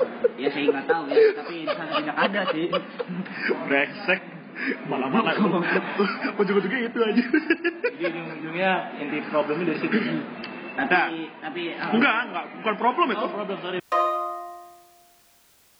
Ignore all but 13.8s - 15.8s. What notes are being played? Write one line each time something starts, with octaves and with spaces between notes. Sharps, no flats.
F4 D#5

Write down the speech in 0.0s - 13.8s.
Ya saya nggak tahu ya, tapi di sana tidak ada sih. Brengsek. Malah-malah ujung-ujungnya itu aja. Jadi ujung-ujungnya inti problemnya dari situ. Tapi tapi ah, Enggak, enggak, bukan problem itu. Oh, problem, sorry.